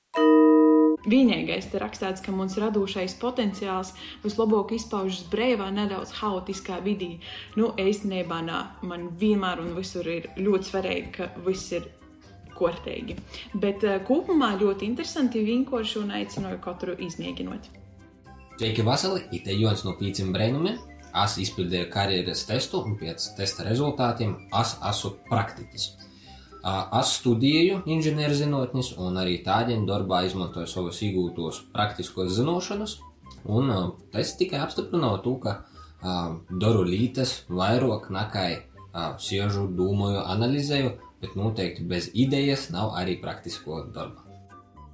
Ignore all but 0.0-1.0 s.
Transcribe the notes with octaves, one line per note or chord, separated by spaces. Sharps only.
D#4 A#4 E5 B5